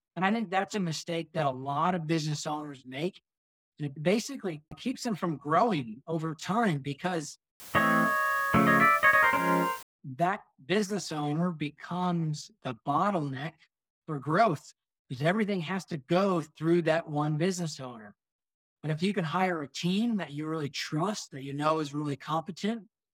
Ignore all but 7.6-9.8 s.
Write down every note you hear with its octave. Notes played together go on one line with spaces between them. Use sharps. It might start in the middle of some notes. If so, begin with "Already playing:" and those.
E3 A3 C4 C#5 D#5
C#3 F3 A3
C#5 D#5
D5 E5
C#5 D#5
C#5 D#5
A#4 C5
F3 G#3 C#4 A#4 C5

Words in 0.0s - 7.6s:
And I think that's a mistake that a lot of business owners make it basically keeps them from growing over time because